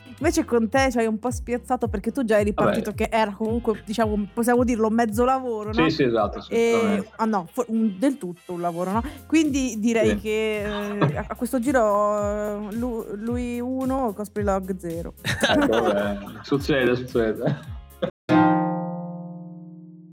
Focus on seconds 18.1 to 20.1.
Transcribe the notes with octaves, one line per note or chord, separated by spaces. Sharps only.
D#3 F3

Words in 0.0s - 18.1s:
Invece con te cioè, un po' spiazzato perché tu già eri Vabbè. partito che era comunque, diciamo, possiamo dirlo, mezzo lavoro, no? Sì, sì, esatto. E, ah no, fu- un- del tutto un lavoro, no? Quindi direi Sì. che eh, a questo giro eh, lu- lui 1, cosplay log 0. Ecco, vabbè, succede, succede.